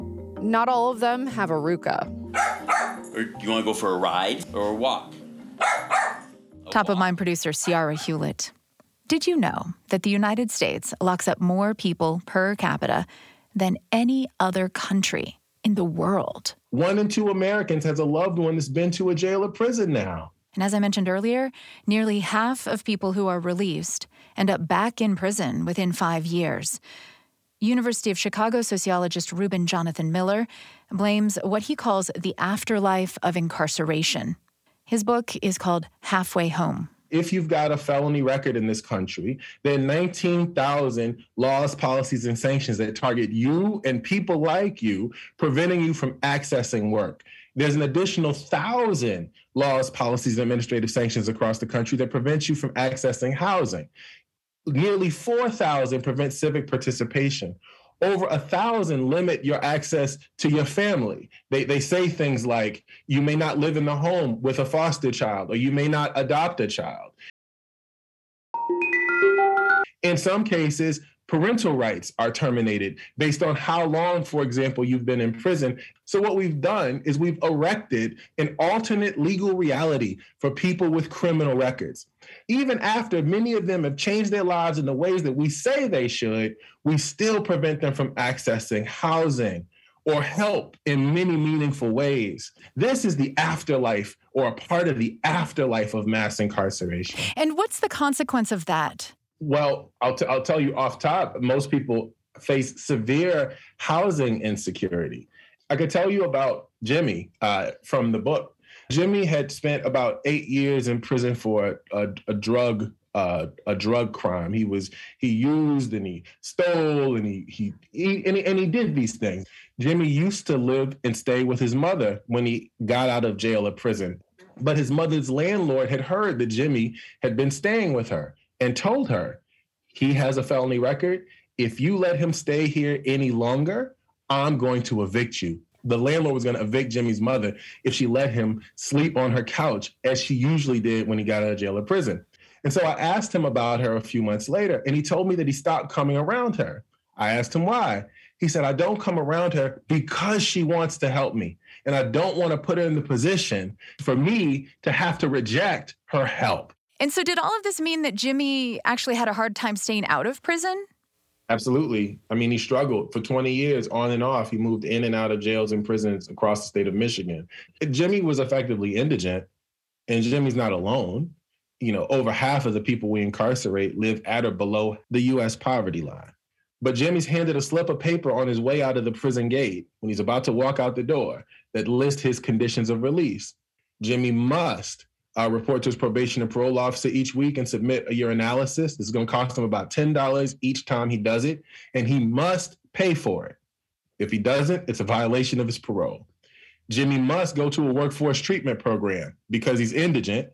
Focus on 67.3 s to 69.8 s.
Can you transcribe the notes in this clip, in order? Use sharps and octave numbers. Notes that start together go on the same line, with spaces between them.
A#5
F4
D#7
B6
F6
G4
G5
F6
F#6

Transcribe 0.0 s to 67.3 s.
Not all of them have a RUCA. Or do you want to go for a ride or a walk? Top of mind producer Ciara Hewlett. Did you know that the United States locks up more people per capita than any other country in the world? One in two Americans has a loved one that's been to a jail or prison now. And as I mentioned earlier, nearly half of people who are released end up back in prison within five years. University of Chicago sociologist Reuben Jonathan Miller blames what he calls the afterlife of incarceration. His book is called Halfway Home. If you've got a felony record in this country, there are 19,000 laws, policies, and sanctions that target you and people like you, preventing you from accessing work. There's an additional thousand laws, policies, and administrative sanctions across the country that prevent you from accessing housing. Nearly 4,000 prevent civic participation. Over a thousand limit your access to your family. They, they say things like, you may not live in the home with a foster child, or you may not adopt a child.